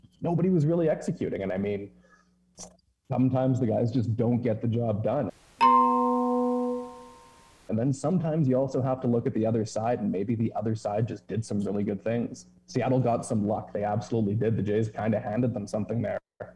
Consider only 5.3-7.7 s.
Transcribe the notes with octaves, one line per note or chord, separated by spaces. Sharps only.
B3 A#5 C6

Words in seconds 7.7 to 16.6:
And then sometimes you also have to look at the other side, and maybe the other side just did some really good things. Seattle got some luck. They absolutely did. The Jays kind of handed them something there,